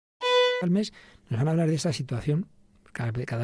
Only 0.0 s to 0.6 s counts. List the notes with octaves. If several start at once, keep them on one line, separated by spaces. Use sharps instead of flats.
B4